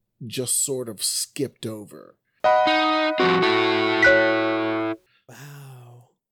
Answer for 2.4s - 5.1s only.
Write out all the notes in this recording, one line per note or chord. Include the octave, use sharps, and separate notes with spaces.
D#5 F#5 B5
D#4
F3 G3 C4 F#4
E4 A4
C#5 F#6 B6